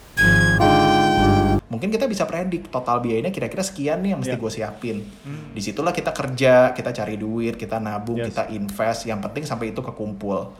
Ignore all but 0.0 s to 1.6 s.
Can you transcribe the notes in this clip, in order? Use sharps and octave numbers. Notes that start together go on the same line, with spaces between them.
G#1 F3 G#6
D3 G#3 D#4 F4 G5
G1 G2